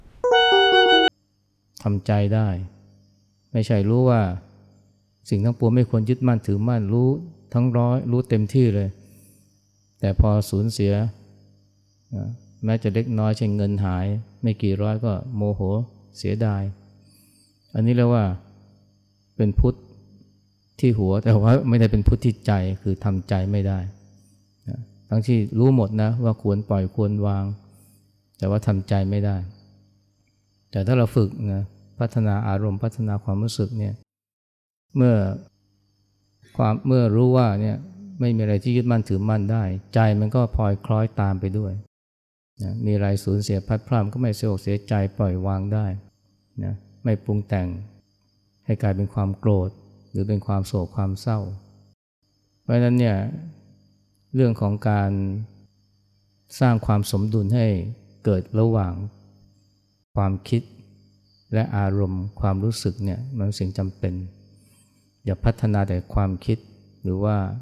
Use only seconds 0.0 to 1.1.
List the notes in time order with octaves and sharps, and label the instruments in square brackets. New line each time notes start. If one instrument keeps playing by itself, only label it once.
[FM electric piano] B4
[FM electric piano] A#4 [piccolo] F#5
[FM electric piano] G4
F#4
F#4
E4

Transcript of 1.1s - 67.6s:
ทำใจได้ไม่ใช่รู้ว่าสิ่งทั้งปวงไม่ควรยึดมั่นถือมั่นรู้ทั้งร้อยรู้เต็มที่เลยแต่พอสูญเสียนะแม้จะเล็กน้อยเช่นเงินหายไม่กี่ร้อยก็โมโหเสียดายอันนี้เรียกว่าเป็นพุทธที่หัวแต่ว่าไม่ได้เป็นพุทธที่ใจคือทำใจไม่ได้ทั้งที่รู้หมดนะว่าควรปล่อยควรวางแต่ว่าทำใจไม่ได้แต่ถ้าเราฝึกนะพัฒนาอารมณ์พัฒนาความรู้สึกเนี่ยเมื่อความเมื่อรู้ว่าเนี่ยไม่มีอะไรที่ยึดมั่นถือมั่นได้ ใจมันก็พลอยคล้อยตามไปด้วยนะมีอะไรสูญเสียพัดพรามก็ไม่เสียอกเสียใจปล่อยวางได้นะไม่ปรุงแต่งให้กลายเป็นความโกรธหรือเป็นความโศกความเศร้าเพราะฉะนั้นเนี่ยเรื่องของการสร้างความสมดุลให้เกิดระหว่างความคิดและอารมณ์ความรู้สึกเนี่ยมันสิ่งจำเป็นอย่าพัฒนาแต่ความคิดหรือว่า